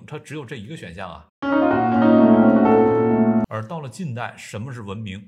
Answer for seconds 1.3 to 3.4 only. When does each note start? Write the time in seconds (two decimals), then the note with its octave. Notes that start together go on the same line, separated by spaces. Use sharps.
1.42 C#4
1.52 D#4
1.62 F4
1.71 A#2 F#4
1.92 A#2 C#4
2.02 D#4
2.18 A3
2.33 C#4
2.41 C4
2.56 F#4
2.65 A#2 A4
2.87 A#2
3.10 A3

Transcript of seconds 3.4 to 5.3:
而到了近代，什么是文明？